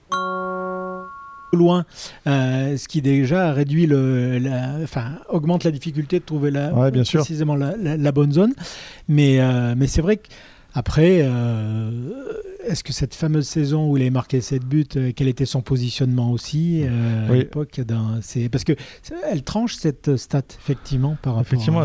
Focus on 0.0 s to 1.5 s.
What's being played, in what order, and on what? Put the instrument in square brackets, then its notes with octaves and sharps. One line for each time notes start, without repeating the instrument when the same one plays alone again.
[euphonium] F#3 [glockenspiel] C#6 F6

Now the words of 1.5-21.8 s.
loin, ce qui déjà réduit le, enfin, augmente la difficulté de trouver la, Ouais, bien sûr. précisément la, la- la bonne zone. Mais, mais c'est vrai qu'après, euh, est-ce que cette fameuse saison où il avait marqué 7 buts, euh, quel était son positionnement aussi euh, Oui. à l'époque Parce que elle tranche cette stat, effectivement, par rapport Effectivement, à...